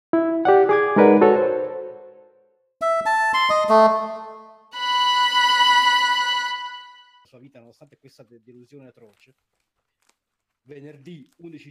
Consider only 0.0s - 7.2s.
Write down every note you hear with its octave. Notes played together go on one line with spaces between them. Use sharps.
E4
G4 D5 F#5
G#4 D6 G#6
G#3 D#4 A#4 B4 D5 F#5
F#4 A4 B4 C#5
C5
E5
A5
C6
D#5
A3
B5 F#6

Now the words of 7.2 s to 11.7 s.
sua vita nonostante questa de- delusione atroce. Venerdì 11